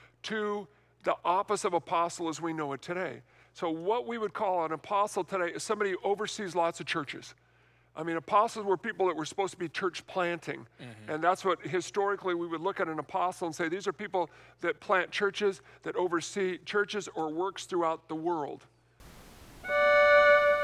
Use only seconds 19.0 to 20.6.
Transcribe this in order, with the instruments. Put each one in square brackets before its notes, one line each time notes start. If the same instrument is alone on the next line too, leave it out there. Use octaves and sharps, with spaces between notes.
[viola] D5 F#5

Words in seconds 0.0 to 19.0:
to the office of apostle as we know it today. So, what we would call an apostle today is somebody who oversees lots of churches. I mean, apostles were people that were supposed to be church planting. Mm-hmm. And that's what historically we would look at an apostle and say these are people that plant churches, that oversee churches or works throughout the world.